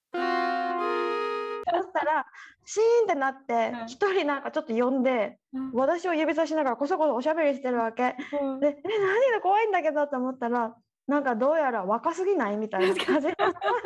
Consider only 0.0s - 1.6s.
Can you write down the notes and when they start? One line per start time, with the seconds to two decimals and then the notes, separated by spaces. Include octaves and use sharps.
0.14 C4 F4 F#4
0.79 G#4 A#4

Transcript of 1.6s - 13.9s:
たらシーンってなって一、うん、人なんかちょっと呼んで、私を指さしながらこそこそおしゃべりしてるわけ、でえ何が怖いんだけどと思ったらなんかどうやら若すぎないみたいな感じの